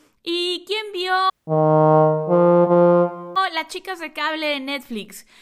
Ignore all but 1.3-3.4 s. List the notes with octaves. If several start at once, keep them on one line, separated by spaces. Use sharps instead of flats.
D#3
F3
F3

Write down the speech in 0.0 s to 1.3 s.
¿Y quién vio